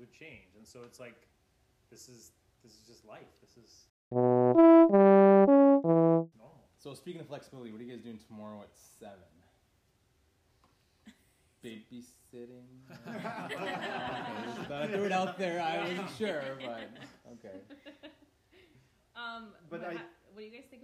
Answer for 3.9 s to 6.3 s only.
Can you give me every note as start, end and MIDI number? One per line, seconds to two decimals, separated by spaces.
4.12 4.53 47
4.55 4.83 64
4.91 5.46 55
5.47 5.75 61
5.84 6.17 52